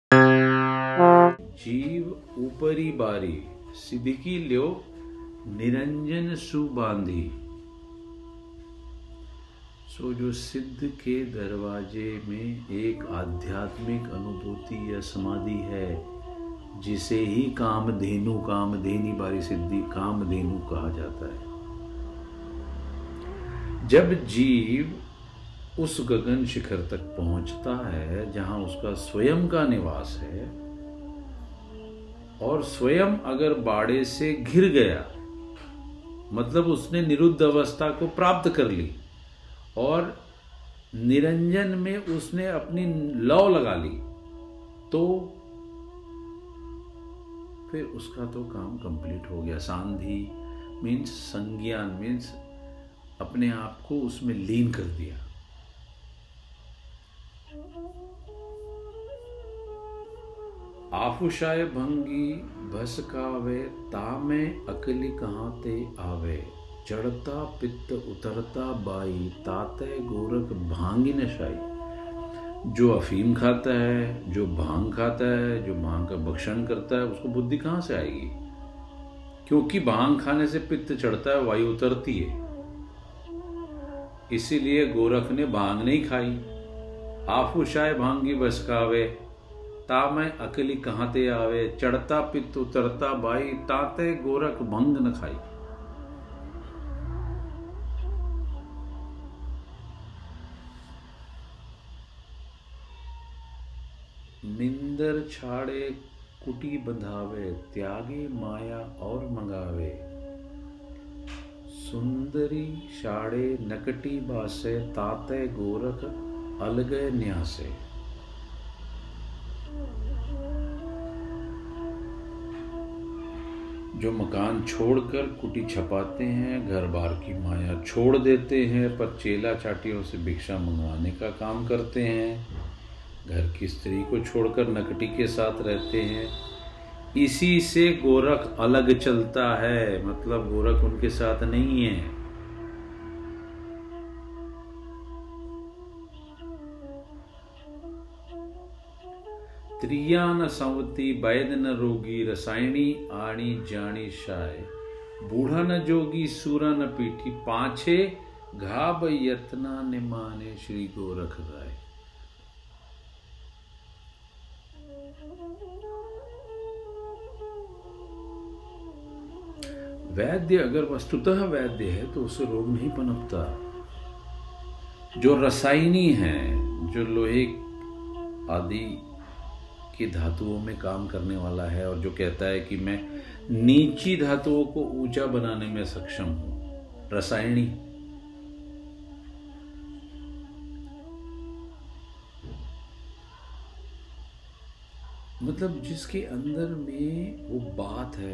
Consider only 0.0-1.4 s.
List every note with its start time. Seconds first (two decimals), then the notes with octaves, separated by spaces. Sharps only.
0.12 C3 G#6
0.98 F3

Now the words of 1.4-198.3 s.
जीव ऊपरी बारी, सिद्धि ल्यो निरंजन सुबांधी। सो जो सिद्ध के दरवाजे में एक आध्यात्मिक अनुभूति या समाधि है, जिसे ही काम कामधेनु, कामधेनी बारी सिद्धि, कामधेनु कहा जाता है। जब जीव उस गगन शिखर तक पहुँचता है, जहाँ उसका स्वयं का निवास है, और स्वयं अगर बाड़े से घिर गया मतलब उसने निरुद्ध अवस्था को प्राप्त कर ली और निरंजन में उसने अपनी लव लगा ली तो फिर उसका तो काम कंप्लीट हो गया। सांधि मीन्स संज्ञान मीन्स अपने आप को उसमें लीन कर दिया। आफुशाय भंगी, भस कावे, तामे अकली कहाँ ते आवे? चढ़ता पित्त, उतरता बाई, ताते गोरख भांगी नशाई जो अफीम खाता है, जो भाँग खाता है, जो भाँग का भक्षण करता है, उसको बुद्धि कहाँ से आएगी? क्योंकि भाँग खाने से पित्त चढ़ता है, वायु उतरती है। इसीलिए गोरख ने भाँग नहीं खाई। आफुशाय भांगी बसकावे ता मैं अकली कहाँ ते आवे? चढ़ता पित्त उतरता बाई, ताते गोरख भंग न खाई। निंदर छाड़े कुटी बंधावे, त्यागे माया और मंगावे। सुंदरी शाड़े नकटी बासे, ताते गोरख अलगे न्यासे। जो मकान छोड़कर कुटी छपाते हैं घर बार की माया छोड़ देते हैं, पर चेला चाटियों से भिक्षा मंगवाने का काम करते हैं। घर की स्त्री को छोड़कर नकटी के साथ रहते हैं। इसी से गोरख अलग चलता है मतलब गोरख उनके साथ नहीं है। त्रिया न संवती वैद न रोगी रसायणी आणी जानी शाय बूढ़ा न जोगी सूरा न पीठी पाछे घाब यतना निमाने श्री गोरख राय वैद्य अगर वस्तुतः वैद्य है तो उसे रोग नहीं पनपता जो रसायनी है जो लोहे आदि की धातुओं में काम करने वाला है और जो कहता है कि मैं नीची धातुओं को ऊँचा बनाने में सक्षम हूँ। रसायनी मतलब जिसके अंदर में वो बात है,